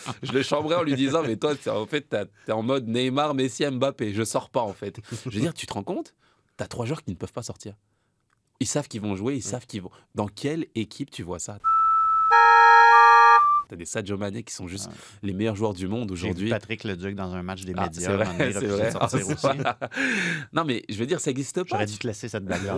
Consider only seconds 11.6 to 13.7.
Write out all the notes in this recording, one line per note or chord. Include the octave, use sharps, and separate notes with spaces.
E6
A#4 G#5
D6